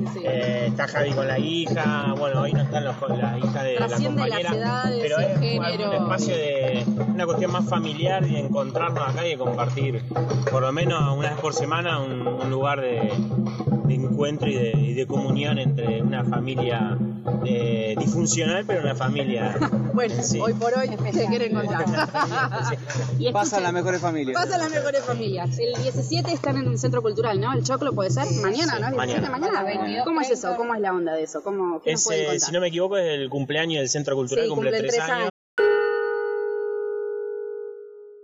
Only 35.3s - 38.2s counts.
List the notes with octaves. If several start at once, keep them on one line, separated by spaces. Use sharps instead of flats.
G#4 A#4 F#6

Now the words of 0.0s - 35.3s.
Sí, eh, está Javi con la hija, bueno, hoy no están los, la hija de la las compañera, edades, pero es género. un espacio de una cuestión más familiar y de encontrarnos acá y de compartir por lo menos una vez por semana un, un lugar de, de encuentro y de, y de comunión entre una familia eh, disfuncional, pero una familia. Bueno, Sí. hoy por hoy se quiere encontrar. Pasan las mejores familias. Pasan las mejores familias. El 17 están en un centro cultural, ¿no? El Choclo puede ser. Mañana, ¿no? El 17 mañana. mañana. ¿Cómo es eso? ¿Cómo es la onda de eso? ¿Cómo, ¿Qué nos Es, pueden eh, si no me equivoco, es el cumpleaños del Centro Cultural, Sí, cumple tres tres años.